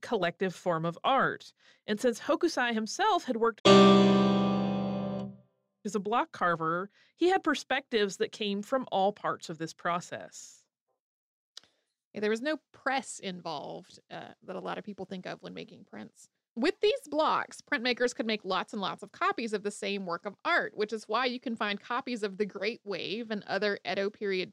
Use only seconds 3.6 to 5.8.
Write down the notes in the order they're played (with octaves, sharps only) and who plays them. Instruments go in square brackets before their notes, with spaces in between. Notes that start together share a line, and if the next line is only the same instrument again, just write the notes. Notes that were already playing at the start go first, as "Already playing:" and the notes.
[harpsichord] E2 C3 G3 D4 D#4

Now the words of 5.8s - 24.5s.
as a block carver, he had perspectives that came from all parts of this process. There was no press involved uh, that a lot of people think of when making prints. With these blocks, printmakers could make lots and lots of copies of the same work of art, which is why you can find copies of the Great Wave and other Edo period